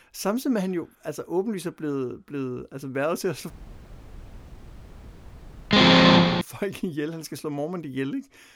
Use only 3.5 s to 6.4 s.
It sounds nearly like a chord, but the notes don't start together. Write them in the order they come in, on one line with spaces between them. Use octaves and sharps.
G#3 C4 F3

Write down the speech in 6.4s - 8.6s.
folk ihjel. Han skal slå Mormon ihjel, ikke?